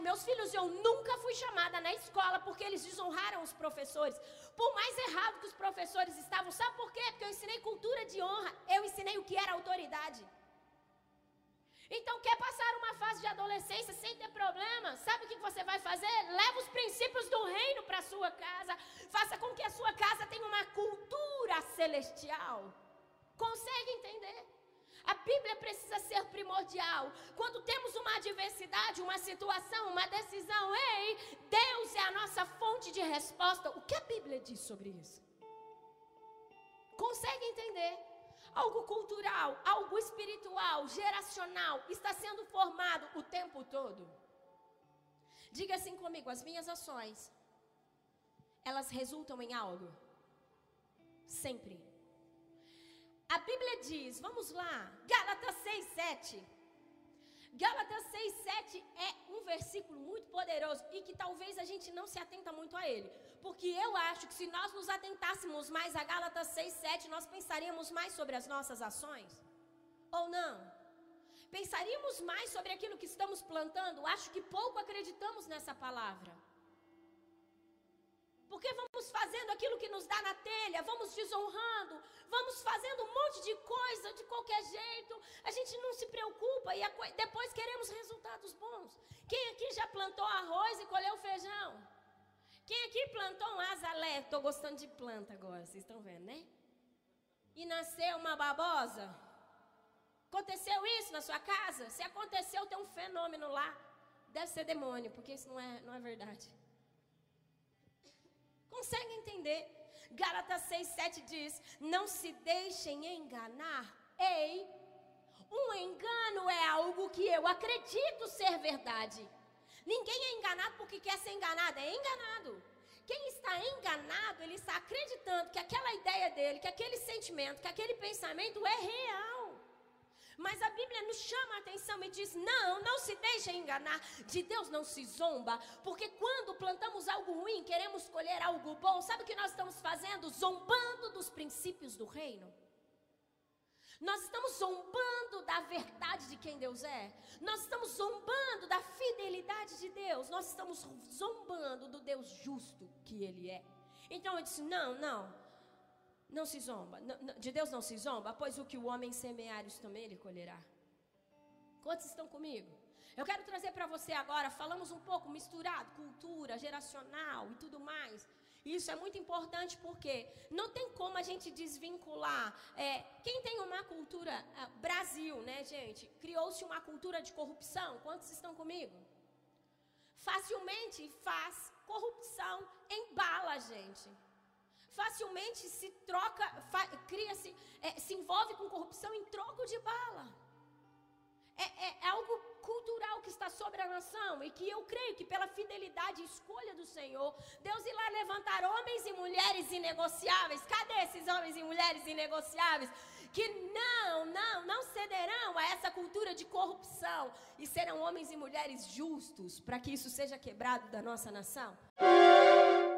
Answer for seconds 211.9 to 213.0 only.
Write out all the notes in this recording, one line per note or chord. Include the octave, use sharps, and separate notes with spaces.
F4 G4 C#5 D5 F5 F#5